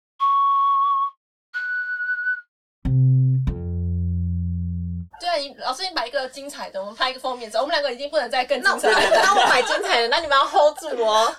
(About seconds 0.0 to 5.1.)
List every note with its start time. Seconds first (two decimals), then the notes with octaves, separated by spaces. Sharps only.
0.20 C#6
1.54 F#6
2.85 C3
3.47 F2